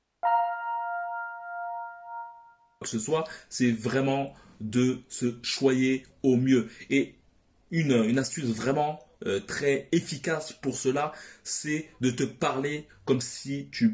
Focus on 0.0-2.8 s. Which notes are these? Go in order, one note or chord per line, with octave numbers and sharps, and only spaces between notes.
F5 A#5 F6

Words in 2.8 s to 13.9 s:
que ce soit, c'est vraiment de se choyer au mieux. Et une, une astuce vraiment euh, très efficace pour cela, c'est de te parler comme si tu